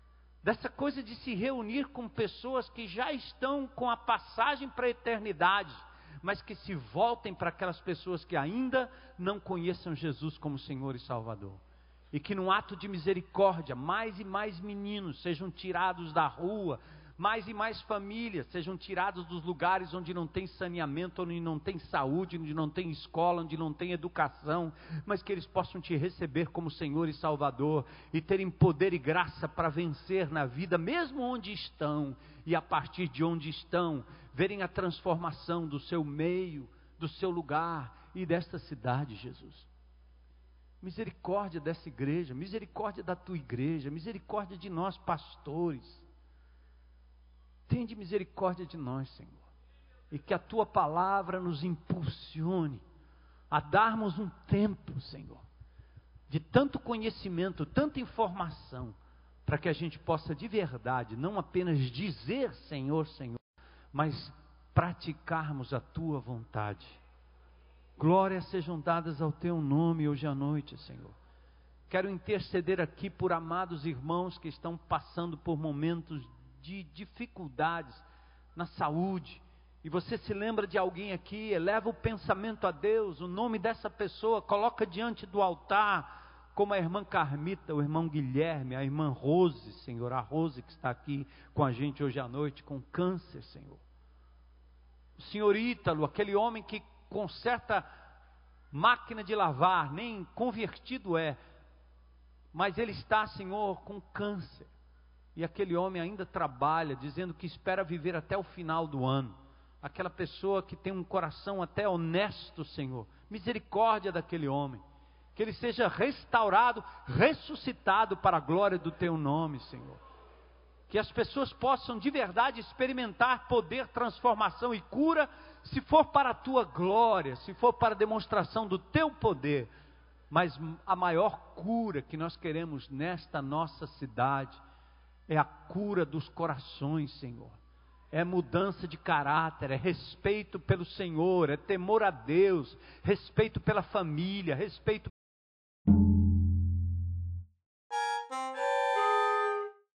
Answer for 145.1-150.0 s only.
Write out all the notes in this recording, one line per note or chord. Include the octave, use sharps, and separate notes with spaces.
F1 G3 G#3 D4
A#4 G#5
C4
B4 C#5 G5 A5
G#4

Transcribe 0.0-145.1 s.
dessa coisa de se reunir com pessoas que já estão com a passagem para a eternidade, mas que se voltem para aquelas pessoas que ainda não conheçam Jesus como Senhor e Salvador. E que, num ato de misericórdia, mais e mais meninos sejam tirados da rua, mais e mais famílias sejam tiradas dos lugares onde não tem saneamento, onde não tem saúde, onde não tem escola, onde não tem educação, mas que eles possam te receber como Senhor e Salvador e terem poder e graça para vencer na vida, mesmo onde estão, e a partir de onde estão, verem a transformação do seu meio, do seu lugar e desta cidade, Jesus. Misericórdia dessa igreja, misericórdia da tua igreja, misericórdia de nós, pastores. Tende misericórdia de nós, Senhor. E que a tua palavra nos impulsione a darmos um tempo, Senhor, de tanto conhecimento, tanta informação, para que a gente possa de verdade, não apenas dizer Senhor, Senhor, mas praticarmos a tua vontade. Glórias sejam dadas ao teu nome hoje à noite, Senhor. Quero interceder aqui por amados irmãos que estão passando por momentos de dificuldades na saúde, e você se lembra de alguém aqui, eleva o pensamento a Deus, o nome dessa pessoa, coloca diante do altar, como a irmã Carmita, o irmão Guilherme, a irmã Rose, Senhor, a Rose que está aqui com a gente hoje à noite com câncer, Senhor. O senhor Ítalo, aquele homem que conserta máquina de lavar, nem convertido é, mas ele está, Senhor, com câncer. E aquele homem ainda trabalha, dizendo que espera viver até o final do ano. Aquela pessoa que tem um coração até honesto, Senhor. Misericórdia daquele homem. Que ele seja restaurado, ressuscitado para a glória do teu nome, Senhor. Que as pessoas possam de verdade experimentar poder, transformação e cura, se for para a tua glória, se for para a demonstração do teu poder. Mas a maior cura que nós queremos nesta nossa cidade é a cura dos corações, Senhor. É mudança de caráter, é respeito pelo Senhor, é temor a Deus, respeito pela família, respeito